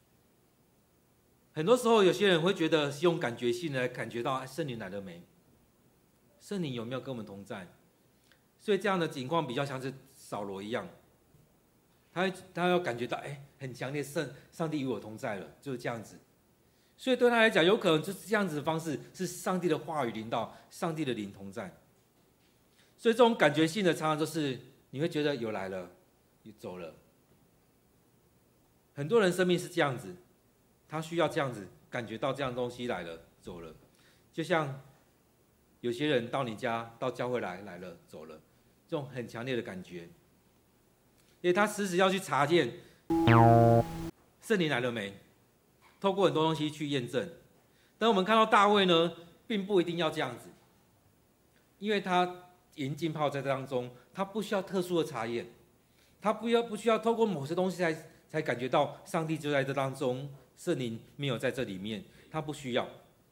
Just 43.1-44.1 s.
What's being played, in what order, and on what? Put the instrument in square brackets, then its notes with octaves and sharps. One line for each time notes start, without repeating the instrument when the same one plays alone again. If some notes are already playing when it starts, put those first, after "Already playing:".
Already playing: [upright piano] E3
[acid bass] A#2